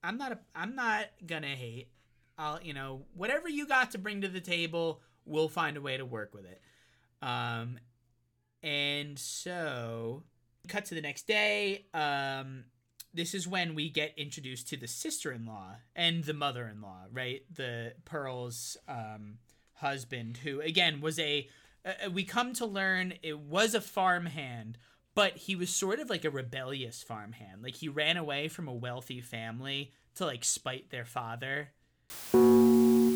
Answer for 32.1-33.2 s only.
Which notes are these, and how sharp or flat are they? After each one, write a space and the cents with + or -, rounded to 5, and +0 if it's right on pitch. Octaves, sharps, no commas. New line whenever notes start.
A#3 +0 F#4 +0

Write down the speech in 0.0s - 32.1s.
I'm not. A, I'm not gonna hate. I'll. You know, whatever you got to bring to the table, we'll find a way to work with it. Um, and so cut to the next day. Um, this is when we get introduced to the sister-in-law and the mother-in-law, right? The Pearl's um husband, who again was a. Uh, we come to learn it was a farmhand, but he was sort of like a rebellious farmhand. Like he ran away from a wealthy family to like spite their father,